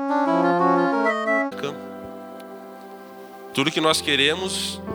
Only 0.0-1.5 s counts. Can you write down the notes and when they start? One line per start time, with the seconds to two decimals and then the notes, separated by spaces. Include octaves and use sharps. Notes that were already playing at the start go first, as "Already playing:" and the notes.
Already playing: C#4
0.09 D4
0.26 F3 E4
0.43 F4
0.59 C#4 F#4
0.76 F4
0.92 A3 A#4
1.05 E5
1.09 D#5
1.26 C#4 E5